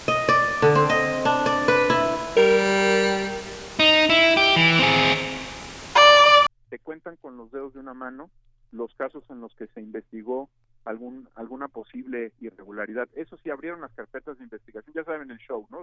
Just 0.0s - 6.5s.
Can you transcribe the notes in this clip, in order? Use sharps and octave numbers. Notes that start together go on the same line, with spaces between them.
D#5
D5
D3
C4
D#5
D4
D5
B4
E4
G3 A#4
D#4
E4
G4
E3
C4 G#4
D5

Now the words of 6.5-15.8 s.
se cuentan con los dedos de una mano los casos en los que se investigó algún alguna posible irregularidad. Eso sí, abrieron las carpetas de investigación, ya saben el show, ¿no?